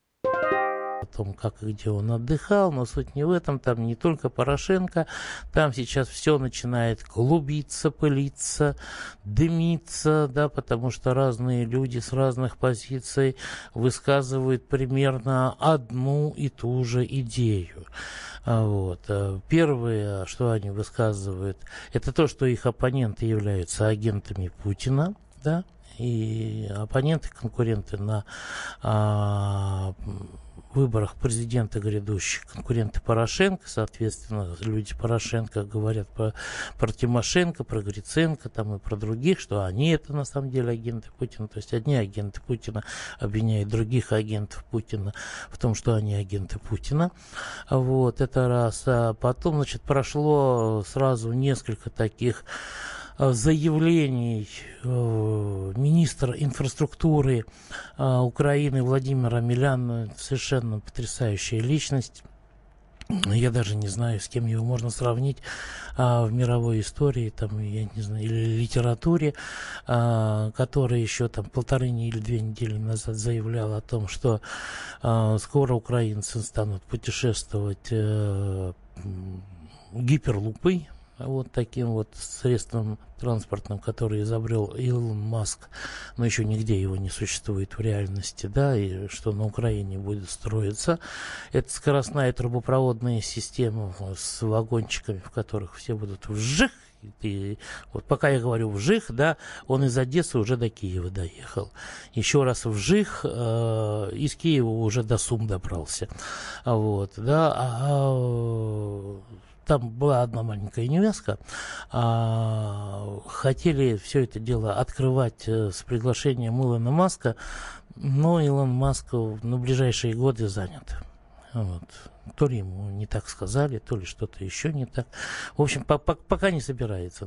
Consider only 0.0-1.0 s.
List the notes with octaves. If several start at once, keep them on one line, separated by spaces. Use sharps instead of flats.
C5
F5
D#5
G4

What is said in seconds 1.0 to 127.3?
о том, как и где он отдыхал, но суть не в этом, там не только Порошенко, там сейчас все начинает клубиться, пылиться, дымиться, да, потому что разные люди с разных позиций высказывают примерно одну и ту же идею. А вот. Э, первое, что они высказывают, это то, что их оппоненты являются агентами Путина, да, и оппоненты, конкуренты на а, выборах президента грядущих, конкуренты Порошенко, соответственно, люди Порошенко говорят про, про Тимошенко, про Гриценко там и про других, что они это на самом деле агенты Путина, то есть одни агенты Путина обвиняют других агентов Путина в том, что они агенты Путина. Вот, это раз. А потом, значит, прошло сразу несколько таких заявлений э, министра инфраструктуры э, Украины Владимира Милян совершенно потрясающая личность. Я даже не знаю, с кем его можно сравнить а, в мировой истории, там, я не знаю, или литературе, а, который еще там полторы или две недели назад заявлял о том, что а, скоро украинцы станут путешествовать а, гиперлупой, вот таким вот средством транспортным, который изобрел Илон Маск, но еще нигде его не существует в реальности, да, и что на Украине будет строиться. Это скоростная трубопроводная система с вагончиками, в которых все будут вжих, и вот пока я говорю вжих, да, он из Одессы уже до Киева доехал. Еще раз вжих, э, из Киева уже до Сум добрался. Вот, да, а, а там была одна маленькая невестка, а, хотели все это дело открывать э, с приглашением Илона Маска, но Илон Маск на ближайшие годы занят. Вот. То ли ему не так сказали, то ли что-то еще не так. В общем, по -по пока не собирается